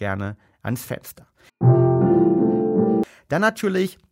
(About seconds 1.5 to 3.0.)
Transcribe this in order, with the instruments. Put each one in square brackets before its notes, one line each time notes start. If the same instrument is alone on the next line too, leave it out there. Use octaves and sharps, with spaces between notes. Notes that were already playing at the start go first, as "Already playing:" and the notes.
[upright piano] F2 C3 F3
A2 E3 G3 C4 F4
D3 A3 C4 F4
A2 G3 A#3